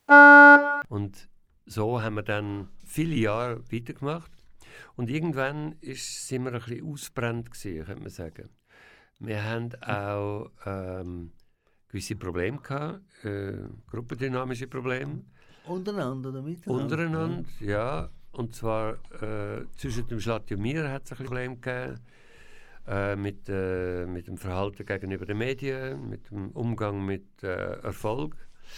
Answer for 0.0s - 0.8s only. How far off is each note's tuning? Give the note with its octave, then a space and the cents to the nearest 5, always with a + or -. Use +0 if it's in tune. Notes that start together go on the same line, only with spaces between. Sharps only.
D4 -35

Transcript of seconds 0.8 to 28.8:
Und so haben wir dann viele Jahre weitergemacht. Und irgendwann ist, sind wir ein bisschen ausbrennt gewesen, könnte man sagen. Wir haben auch ähm, gewisse Probleme gehabt, äh, gruppendynamische Probleme. Untereinander oder miteinander? Untereinander, ja. Und zwar äh, zwischen dem Schlatti und mir hat es ein Problem gegeben. Äh, mit, äh, mit dem Verhalten gegenüber den Medien, mit dem Umgang mit äh, Erfolg.